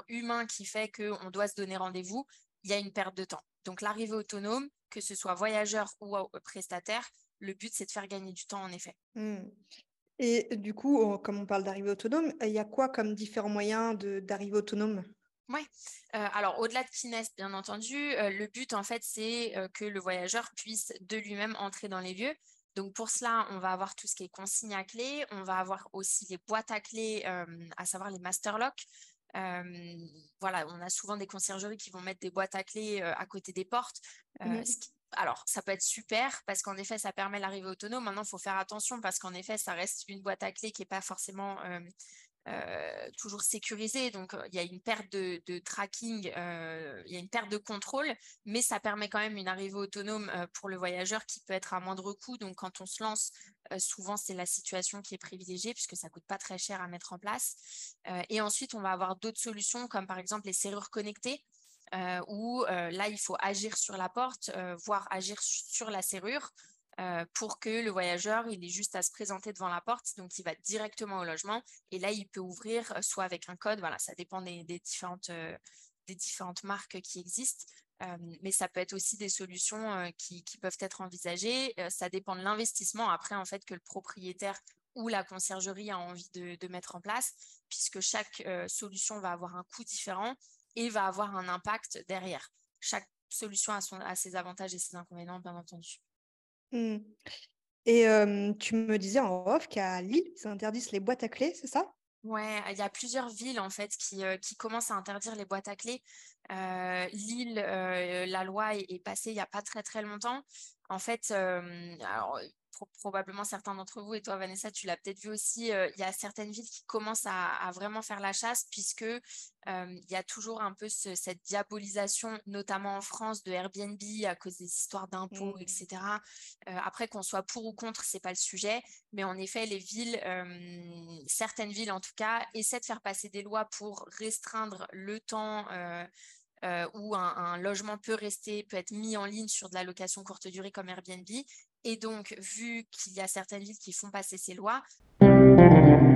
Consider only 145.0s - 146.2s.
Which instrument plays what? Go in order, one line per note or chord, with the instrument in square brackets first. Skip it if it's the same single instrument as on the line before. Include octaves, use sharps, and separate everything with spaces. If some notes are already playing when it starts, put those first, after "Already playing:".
[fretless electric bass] C2 C3 G3
C2 C3 F3
D#3
D3
C3